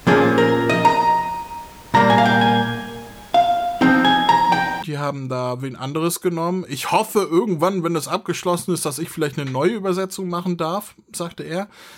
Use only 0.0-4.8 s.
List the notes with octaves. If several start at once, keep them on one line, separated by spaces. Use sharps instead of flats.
A#2 F3 A#3 C#4 G#4
A#4
D#5
A#5
A#2 G3 A#3 A#5
G#5
F5
G5
G#5
F5
F3 C4 D#4 G5
G#5
A#5
G5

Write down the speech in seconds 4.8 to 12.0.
Die haben da wen anderes genommen. Ich hoffe irgendwann, wenn das abgeschlossen ist, dass ich vielleicht eine neue Übersetzung machen darf, sagte er.